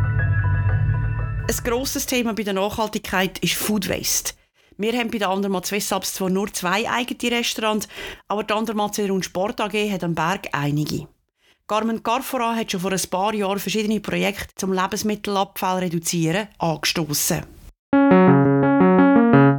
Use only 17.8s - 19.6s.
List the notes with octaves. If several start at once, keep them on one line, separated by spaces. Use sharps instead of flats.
C#4
F#3
C#3
C#3
C#4
F#3
C#4
A#3
C#3